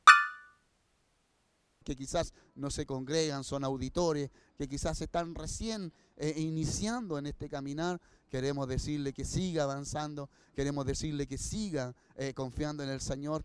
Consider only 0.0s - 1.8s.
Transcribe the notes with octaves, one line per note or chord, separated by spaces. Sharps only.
D6 D#6 F6 F#6 A6 D#7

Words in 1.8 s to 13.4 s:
que quizás no se congregan, son auditores, que quizás están recién eh, iniciando en este caminar. Queremos decirle que siga avanzando, queremos decirle que siga eh, confiando en el Señor,